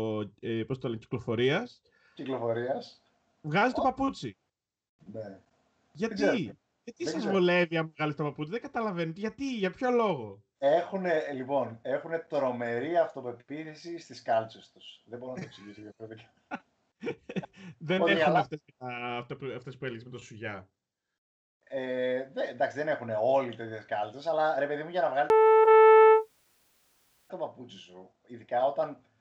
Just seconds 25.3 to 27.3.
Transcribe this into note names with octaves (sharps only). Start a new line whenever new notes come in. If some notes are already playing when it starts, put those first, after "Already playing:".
Already playing: A4
A4